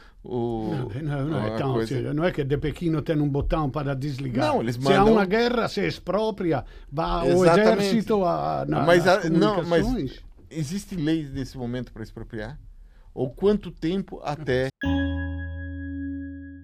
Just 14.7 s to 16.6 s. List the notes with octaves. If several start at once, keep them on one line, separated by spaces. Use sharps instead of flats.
E2 C#4 G#6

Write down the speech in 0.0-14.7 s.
o. Não, não, não, é tão, coisa... não é que de Pequeno tem um botão para desligar. Não, eles mandam... Se há uma guerra, se expropria, vai o exército a, na, mas, a, não, mas existem leis nesse momento para expropriar? Ou quanto tempo até.